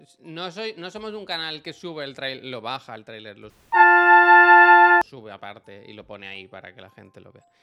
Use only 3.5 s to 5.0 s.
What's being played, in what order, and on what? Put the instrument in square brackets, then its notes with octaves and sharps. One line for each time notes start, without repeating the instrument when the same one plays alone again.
[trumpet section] F4 A5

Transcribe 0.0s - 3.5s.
no, soy, no somos un canal que sube el trailer, lo baja el tráiler, lo